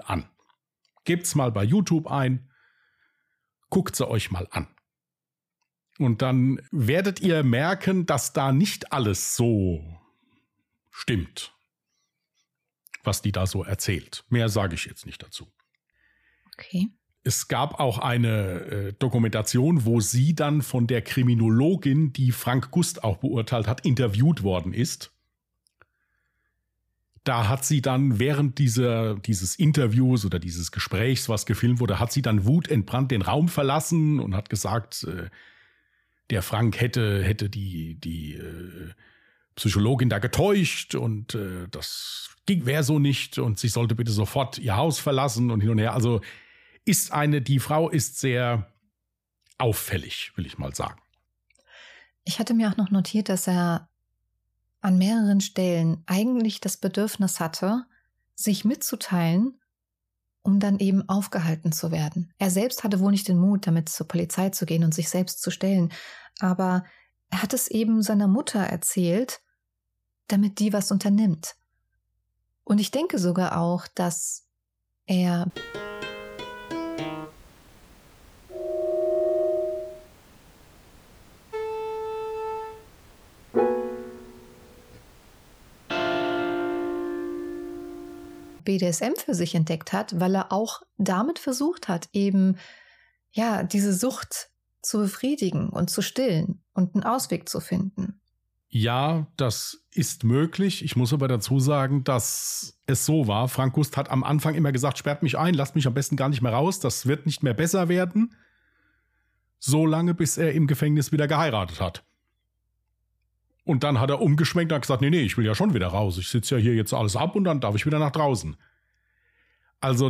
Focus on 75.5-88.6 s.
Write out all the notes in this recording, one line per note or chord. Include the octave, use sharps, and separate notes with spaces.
A#4
G#3
C5
B4
E4
D#3
F4 F#4 C5 C#5 D#5
A4
A#3 B3 F#4 A4 B4 G#5
D4 F4 C5 E5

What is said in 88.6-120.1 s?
BDSM für sich entdeckt hat, weil er auch damit versucht hat, eben ja, diese Sucht zu befriedigen und zu stillen und einen Ausweg zu finden. Ja, das ist möglich. Ich muss aber dazu sagen, dass es so war. Frank Gust hat am Anfang immer gesagt, sperrt mich ein, lasst mich am besten gar nicht mehr raus, das wird nicht mehr besser werden. So lange, bis er im Gefängnis wieder geheiratet hat. Und dann hat er umgeschwenkt und gesagt, nee, nee, ich will ja schon wieder raus. Ich sitze ja hier jetzt alles ab und dann darf ich wieder nach draußen. Also